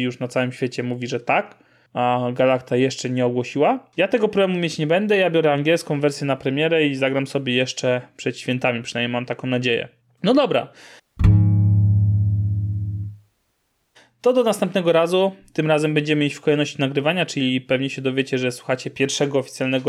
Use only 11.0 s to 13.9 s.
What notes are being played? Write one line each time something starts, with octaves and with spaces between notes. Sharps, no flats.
F2 G#2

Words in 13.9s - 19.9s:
to do następnego razu. Tym razem będziemy iść w kolejności nagrywania, czyli pewnie się dowiecie, że słuchacie pierwszego oficjalnego